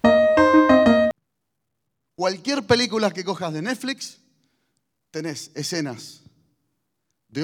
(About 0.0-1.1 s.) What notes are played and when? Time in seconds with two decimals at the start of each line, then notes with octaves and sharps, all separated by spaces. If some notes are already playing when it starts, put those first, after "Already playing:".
0.04 A#3 D#5
0.37 D#4 C5
0.53 D#4
0.69 C4 D#5
0.86 A#3 D#5